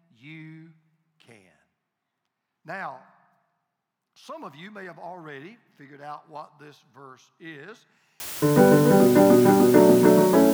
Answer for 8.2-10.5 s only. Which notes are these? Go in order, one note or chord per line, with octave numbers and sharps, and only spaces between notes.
D3
G3 B3
D3
G3 B3
B2
G3 D4
B2
G3 D4
B2
F#3 A3 D4
B2
F#3 A3 D4
F#3
A3 C#4 E4